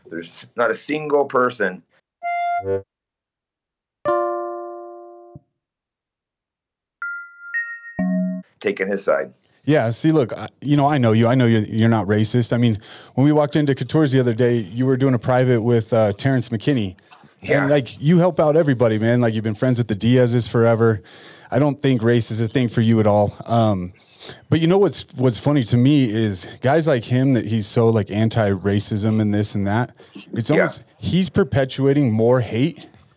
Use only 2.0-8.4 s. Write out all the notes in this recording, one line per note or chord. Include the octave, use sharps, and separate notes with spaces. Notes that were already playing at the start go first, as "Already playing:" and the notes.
F5
G2
F4 D5
F6
A#6
F#3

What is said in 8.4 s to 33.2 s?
taking his side. Yeah. See, look, I, you know, I know you. I know you're, you're not racist. I mean, when we walked into Couture's the other day, you were doing a private with uh, Terrence McKinney. Yeah. And like you help out everybody, man. Like you've been friends with the Diaz's forever. I don't think race is a thing for you at all. Um, but you know what's what's funny to me is guys like him that he's so like anti-racism and this and that. It's Yeah. almost he's perpetuating more hate